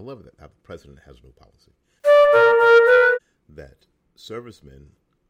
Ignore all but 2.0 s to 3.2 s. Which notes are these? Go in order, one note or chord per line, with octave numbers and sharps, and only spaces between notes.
D5
A#4
A#4
B4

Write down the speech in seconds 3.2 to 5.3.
that servicemen